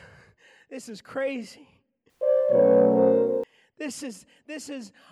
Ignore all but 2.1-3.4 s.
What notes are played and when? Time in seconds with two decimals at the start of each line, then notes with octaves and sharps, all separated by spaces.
2.21 C5 D5
2.50 B2 F#3 A3 C#4 B4 C#5
2.93 A#4 C5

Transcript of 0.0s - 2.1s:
this is crazy.